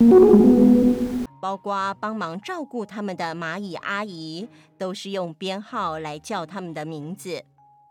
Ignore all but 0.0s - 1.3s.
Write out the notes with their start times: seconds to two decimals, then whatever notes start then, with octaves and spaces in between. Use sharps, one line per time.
0.01 A#3
0.11 F#4
0.22 G#4
0.33 G#3
0.44 B3